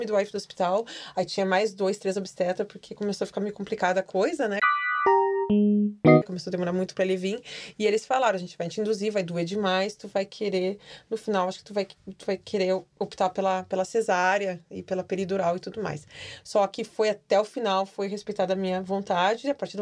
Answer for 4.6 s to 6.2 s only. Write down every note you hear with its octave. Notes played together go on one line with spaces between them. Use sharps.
D6 D#6 F#6 B6
G4 A#5
G#3
D#3 B3 F#4 D#5 C7